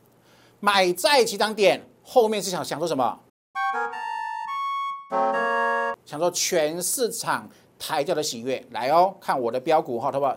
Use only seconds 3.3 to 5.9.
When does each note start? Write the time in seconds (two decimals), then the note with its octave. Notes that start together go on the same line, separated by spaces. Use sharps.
3.56 G5 C#6
3.74 B3 A#4 G#5
3.92 A5 A#5
4.48 C#6
5.11 F#3 A3 C4
5.33 A#3 C#5 A#5